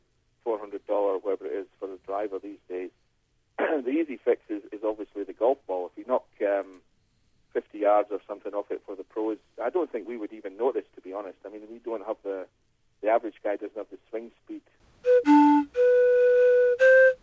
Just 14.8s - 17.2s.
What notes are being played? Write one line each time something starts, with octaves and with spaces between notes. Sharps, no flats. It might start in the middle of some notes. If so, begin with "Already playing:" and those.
B4
D4
B4
C5